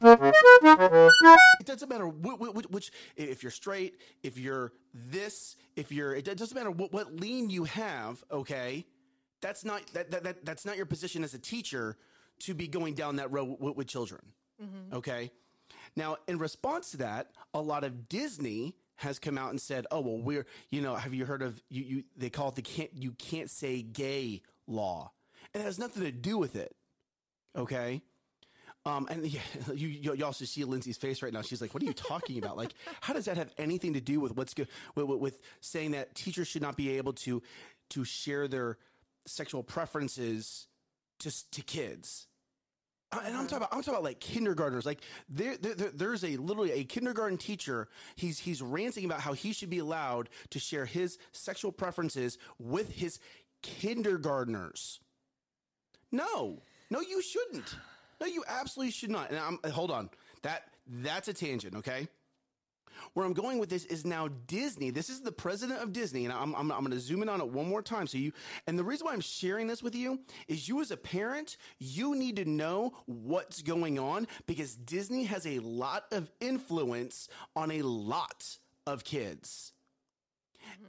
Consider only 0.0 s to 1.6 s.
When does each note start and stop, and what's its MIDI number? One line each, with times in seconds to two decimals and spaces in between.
0.04 0.13 58
0.19 0.30 49
0.33 0.41 75
0.44 0.56 71
0.64 0.73 63
0.77 0.86 54
0.90 1.08 52
1.08 1.20 90
1.23 1.35 64
1.37 1.53 78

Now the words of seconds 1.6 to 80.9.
it doesn't matter which, which, which, if you're straight, if you're this, if you're, it doesn't matter what, what lean you have. Okay, that's not that, that, that that's not your position as a teacher to be going down that road with, with children. Mm-hmm. Okay, now in response to that, a lot of Disney has come out and said, "Oh well, we're you know, have you heard of you? you they call it the can't you can't say gay law, and it has nothing to do with it." Okay. Um, and yeah, you, you you also see Lindsay's face right now. She's like, "What are you talking about? Like, how does that have anything to do with what's good with, with, saying that teachers should not be able to to share their sexual preferences to to kids?" Uh, And I'm talking about I'm talking about like kindergartners. Like there there- there's a literally a kindergarten teacher. He's he's ranting about how he should be allowed to share his sexual preferences with his kindergartners. No. No, you shouldn't. No, you absolutely should not. And I'm hold on. That that's a tangent, okay? Where I'm going with this is now Disney. This is the president of Disney, and I'm, I'm, I'm going to zoom in on it one more time. So you, and the reason why I'm sharing this with you is you as a parent, you need to know what's going on because Disney has a lot of influence on a lot of kids. Mm-hmm.